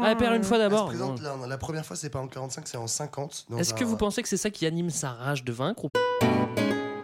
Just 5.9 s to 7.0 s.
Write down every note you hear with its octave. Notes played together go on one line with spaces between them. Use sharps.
B4
G2 B2 A3 B3
G#3 C#4 D#4
G#4